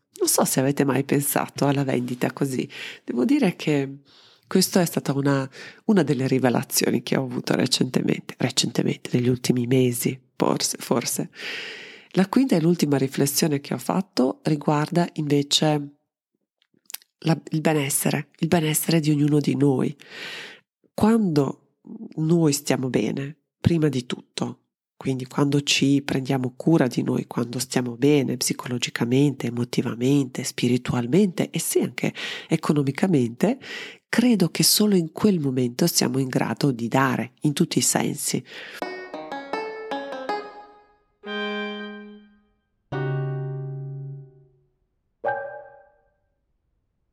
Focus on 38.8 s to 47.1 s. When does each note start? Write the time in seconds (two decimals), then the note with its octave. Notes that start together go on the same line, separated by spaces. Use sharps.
38.82 F#4
39.14 D#3
39.32 C#4
39.53 A4
39.91 C#4
40.12 C4
40.29 G#4
41.24 G#3 G5
42.92 C#3 D#4 F#4 G4
45.24 A#4 C#5 D5 G5 G#5 G6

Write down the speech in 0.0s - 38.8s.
Non so se avete mai pensato alla vendita così. Devo dire che questa è stata una, una delle rivelazioni che ho avuto recentemente, recentemente, negli ultimi mesi, forse, forse. La quinta e l'ultima riflessione che ho fatto riguarda invece la, il benessere, il benessere di ognuno di noi quando noi stiamo bene, prima di tutto, quindi quando ci prendiamo cura di noi, quando stiamo bene psicologicamente, emotivamente, spiritualmente e sì anche economicamente, credo che solo in quel momento siamo in grado di dare in tutti i sensi.